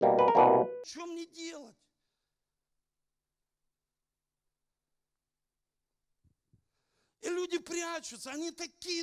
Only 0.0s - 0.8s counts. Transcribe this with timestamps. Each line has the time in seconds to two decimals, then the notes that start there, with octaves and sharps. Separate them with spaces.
0.01 C2 B2 G3 A#3
0.19 B4
0.28 A#4
0.35 C2 B2 G3 A#3 B4